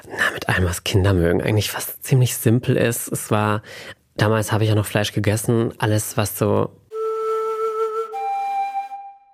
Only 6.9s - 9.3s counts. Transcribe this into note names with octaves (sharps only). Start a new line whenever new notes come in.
A4
G5